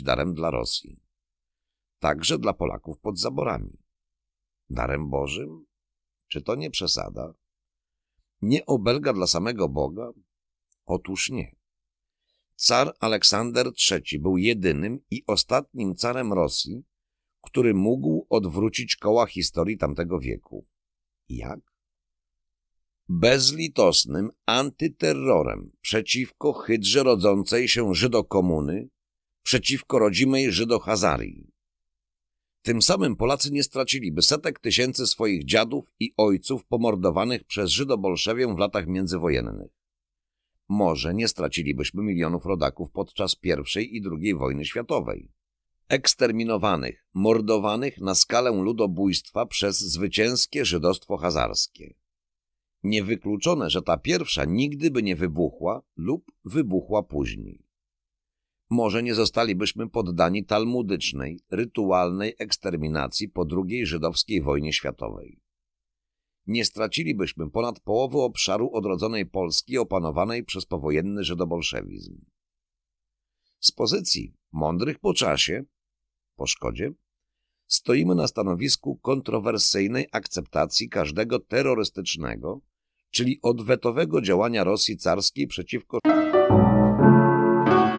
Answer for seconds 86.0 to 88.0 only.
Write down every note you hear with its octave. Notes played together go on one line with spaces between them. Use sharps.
D#4 E5
F#4 D5
B1 G#2
C#3 F3 A3
A2 F#4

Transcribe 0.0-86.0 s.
darem dla Rosji także dla Polaków pod zaborami. Darem Bożym? Czy to nie przesada? Nie obelga dla samego Boga? Otóż nie. Car Aleksander III był jedynym i ostatnim carem Rosji, który mógł odwrócić koła historii tamtego wieku. Jak? Bezlitosnym antyterrorem przeciwko hydrze rodzącej się Żydokomuny, przeciwko rodzimej Żydohazarii. Tym samym Polacy nie straciliby setek tysięcy swoich dziadów i ojców pomordowanych przez Żydobolszewię w latach międzywojennych. Może nie stracilibyśmy milionów rodaków podczas I i II wojny światowej. Eksterminowanych, mordowanych na skalę ludobójstwa przez zwycięskie żydostwo hazarskie. Niewykluczone, że ta pierwsza nigdy by nie wybuchła lub wybuchła później. Może nie zostalibyśmy poddani talmudycznej, rytualnej eksterminacji po II żydowskiej wojnie światowej. Nie stracilibyśmy ponad połowy obszaru odrodzonej Polski opanowanej przez powojenny żydobolszewizm. Z pozycji mądrych po czasie, po szkodzie, stoimy na stanowisku kontrowersyjnej akceptacji każdego terrorystycznego, czyli odwetowego działania Rosji carskiej przeciwko